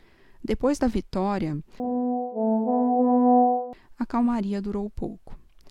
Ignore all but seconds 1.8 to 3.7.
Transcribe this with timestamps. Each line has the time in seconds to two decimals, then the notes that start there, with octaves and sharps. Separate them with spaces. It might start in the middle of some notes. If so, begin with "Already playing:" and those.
Already playing: B3
2.34 A3
2.66 B3
2.98 B3